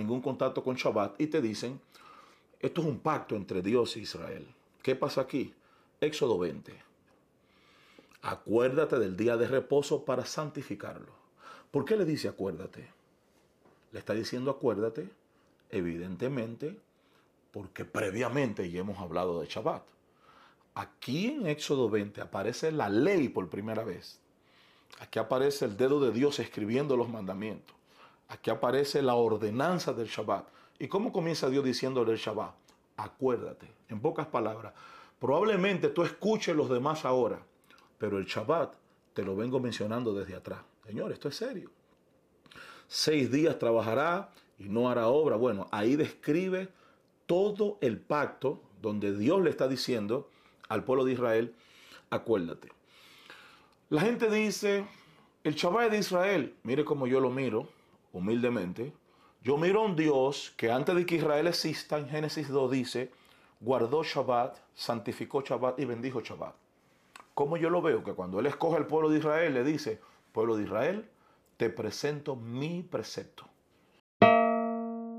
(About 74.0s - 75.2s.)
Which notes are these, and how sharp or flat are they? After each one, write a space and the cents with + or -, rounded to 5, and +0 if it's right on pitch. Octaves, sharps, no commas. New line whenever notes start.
A#3 -25 E5 -45